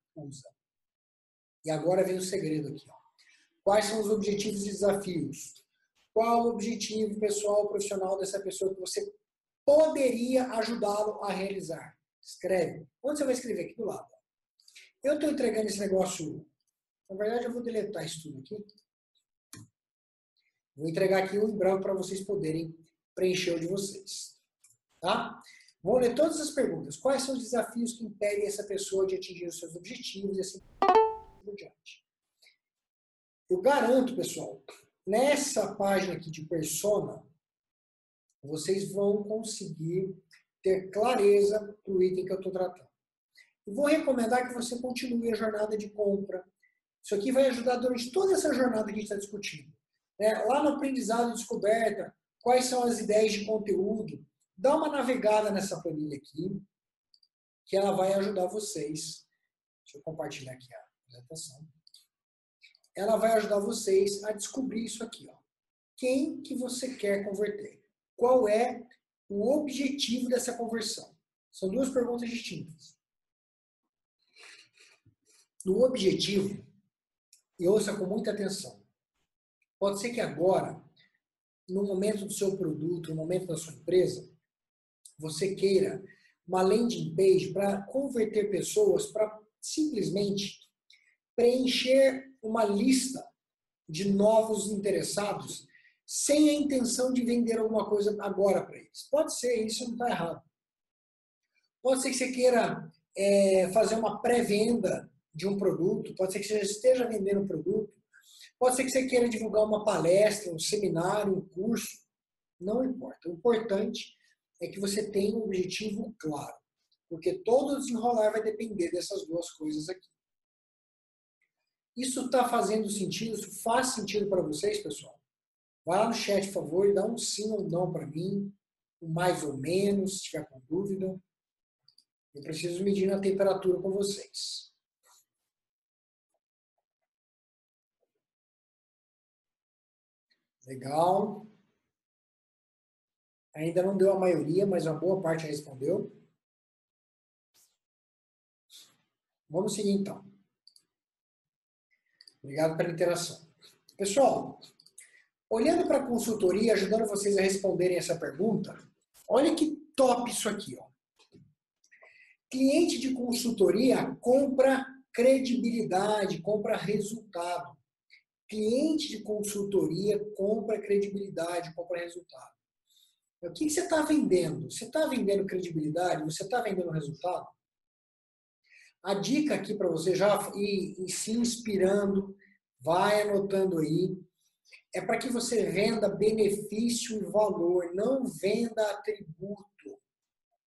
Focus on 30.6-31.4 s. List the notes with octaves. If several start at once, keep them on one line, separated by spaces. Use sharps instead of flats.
G4
F#4
A4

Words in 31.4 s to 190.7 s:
por diante? Eu garanto, pessoal, nessa página aqui de persona, vocês vão conseguir ter clareza do item que eu estou tratando. Eu vou recomendar que você continue a jornada de compra. Isso aqui vai ajudar durante toda essa jornada que a gente está discutindo. É, lá no aprendizado descoberta, quais são as ideias de conteúdo, dá uma navegada nessa planilha aqui, que ela vai ajudar vocês. Deixa eu compartilhar aqui a apresentação. Ela vai ajudar vocês a descobrir isso aqui, ó. Quem que você quer converter? Qual é o objetivo dessa conversão? São duas perguntas distintas. No objetivo, e ouça com muita atenção. Pode ser que agora, no momento do seu produto, no momento da sua empresa, você queira uma landing page para converter pessoas para simplesmente preencher uma lista de novos interessados sem a intenção de vender alguma coisa agora para eles. Pode ser, isso não está errado. Pode ser que você queira é, fazer uma pré-venda de um produto, pode ser que você esteja vendendo um produto, pode ser que você queira divulgar uma palestra, um seminário, um curso, não importa. O importante é que você tenha um objetivo claro. Porque todo desenrolar vai depender dessas duas coisas aqui. Isso está fazendo sentido? Isso faz sentido para vocês, pessoal? Vai lá no chat, por favor, e dá um sim ou não para mim, um mais ou menos, se tiver com dúvida. Eu preciso medir a temperatura com vocês. Legal. Ainda não deu a maioria, mas uma boa parte respondeu. Vamos seguir então. Obrigado pela interação. Pessoal, olhando para a consultoria, ajudando vocês a responderem essa pergunta, olha que top isso aqui. Ó. Cliente de consultoria compra credibilidade, compra resultado. Cliente de consultoria compra credibilidade, compra resultado. O que, você está vendendo? Você está vendendo credibilidade? Você está vendendo resultado? A dica aqui para você já ir, ir se inspirando, vai anotando aí, é para que você venda benefício e valor, não venda atributo.